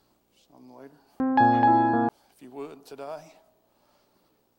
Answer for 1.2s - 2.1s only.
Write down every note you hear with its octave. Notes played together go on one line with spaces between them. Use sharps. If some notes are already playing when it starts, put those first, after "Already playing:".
Already playing: C4
A#2 G#5
E4 G#5
A#3